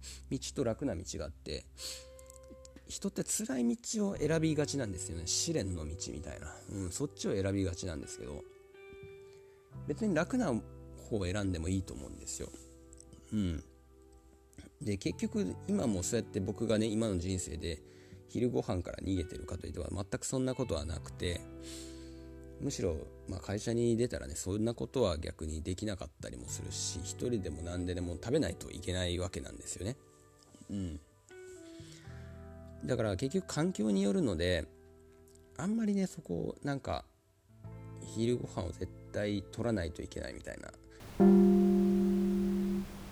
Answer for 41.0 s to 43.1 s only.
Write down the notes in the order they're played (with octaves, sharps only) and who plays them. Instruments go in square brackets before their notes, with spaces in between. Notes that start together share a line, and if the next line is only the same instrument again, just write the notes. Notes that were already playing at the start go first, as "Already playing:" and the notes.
[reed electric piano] G3 F4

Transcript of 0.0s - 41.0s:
道と楽な道があって人って辛い道を選びがちなんですよね。試練の道みたいな、うん、そっちを選びがちなんですけど別に楽な方を選んでもいいと思うんですよ。うん。で結局今もそうやって僕がね今の人生で昼ご飯から逃げてるかといっては全くそんなことはなくてむしろ、まあ、会社に出たらねそんなことは逆にできなかったりもするし一人でも何ででも食べないといけないわけなんですよね。うん。だから結局環境によるのであんまりねそこなんか昼ご飯を絶対取らないといけないみたいな